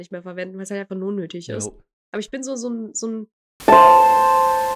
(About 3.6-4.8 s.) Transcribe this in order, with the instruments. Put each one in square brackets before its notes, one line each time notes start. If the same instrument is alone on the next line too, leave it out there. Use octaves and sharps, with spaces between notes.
[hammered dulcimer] C5 A5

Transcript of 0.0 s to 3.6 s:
nicht mehr verwenden, weil es halt einfach nur unnötig ist. Jo. Aber ich bin so, so ein, so ein,